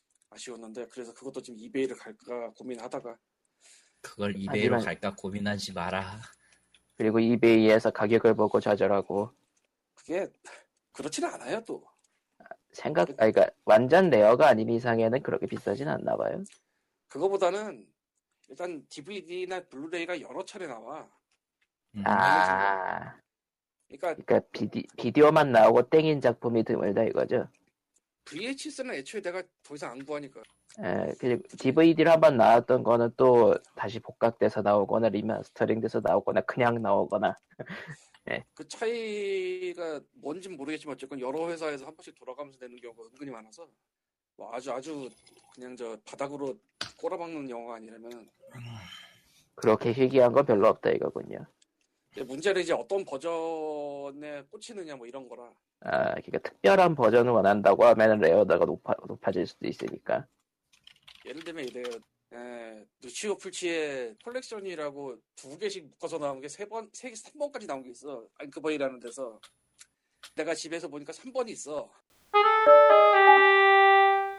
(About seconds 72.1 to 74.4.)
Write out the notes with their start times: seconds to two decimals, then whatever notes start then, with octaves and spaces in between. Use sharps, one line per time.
72.34 G#4
72.43 A4
72.66 A4 D5
72.90 G#4 D#5
73.13 G4
73.27 G#5
73.37 G5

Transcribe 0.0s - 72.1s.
아쉬웠는데 그래서 그것도 지금 eBay를 갈까 고민하다가 그걸 eBay로 하지만- 갈까 고민하지 마라. 그리고 eBay에서 가격을 보고 좌절하고 그게 그렇지는 않아요 또. 생각, 아, 그러니까 완전 rare가 아닌 이상에는 그렇게 비싸진 않나 봐요. 그거보다는 일단 DVD나 블루레이가 여러 차례 나와. 음. 아, 그러니까 그러니까 비디, 비디오만 나오고 땡인 작품이 드물다 이거죠. VHS는 애초에 내가 더 이상 안 구하니까. 에, 그리고 DVD로 한번 나왔던 거는 또 다시 복각돼서 나오거나 리마스터링 돼서 나오거나 그냥 나오거나 그 차이가 뭔진 모르겠지만 어쨌건 여러 회사에서 한 번씩 돌아가면서 내는 경우가 은근히 많아서 뭐 아주 아주 그냥 저 바닥으로 꼬라박는 영화가 아니라면 그렇게 희귀한 건 별로 없다 이거군요. 문제는 이제 어떤 버전에 꽂히느냐 뭐 이런 거라 아, 그러니까 특별한 버전을 원한다고 하면 rare도가 높아, 높아질 수도 있으니까. 예를 들면 이래요 에, 루치오 풀치의 콜렉션이라고 두 개씩 묶어서 나온 게 세 번, 세, 3번까지 나온 게 있어. Anchor Bay라는 데서. 내가 집에서 보니까 3번이 있어.